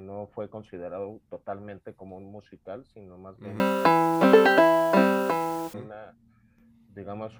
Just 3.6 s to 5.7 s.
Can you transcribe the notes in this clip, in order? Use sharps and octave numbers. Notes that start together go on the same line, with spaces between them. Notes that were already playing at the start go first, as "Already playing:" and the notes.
Already playing: G3 C4
E3
G3 C4
A4
G4
E3 E4
G3 C4
E3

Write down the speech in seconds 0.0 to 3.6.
no fue considerado totalmente como un musical, sino más bien